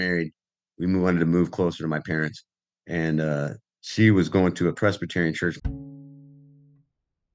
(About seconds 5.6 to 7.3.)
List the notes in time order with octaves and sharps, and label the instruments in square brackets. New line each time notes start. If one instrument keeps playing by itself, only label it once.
[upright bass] D3 C#4